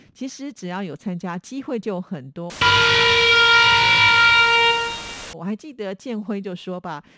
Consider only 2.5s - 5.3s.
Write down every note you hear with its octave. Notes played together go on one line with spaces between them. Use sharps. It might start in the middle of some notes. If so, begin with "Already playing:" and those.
A#4 B5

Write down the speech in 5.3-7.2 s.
我还记得。建辉就说吧，